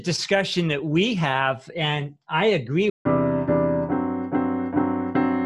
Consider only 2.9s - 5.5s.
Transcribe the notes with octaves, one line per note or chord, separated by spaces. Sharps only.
E2 C3 G3 D4
E2 C3 G3 D4
G2 F#3 C4
G2 F#3 C4
G2 F#3 C4
G2 F#3 C4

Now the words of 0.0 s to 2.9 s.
discussion that we have, and I agree